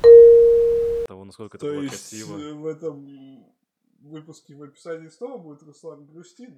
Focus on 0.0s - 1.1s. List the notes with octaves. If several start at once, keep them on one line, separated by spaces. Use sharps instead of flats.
A#4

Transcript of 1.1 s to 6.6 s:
того, насколько это То было есть красиво. э, в этом выпуске в описании снова будет Руслан грустит,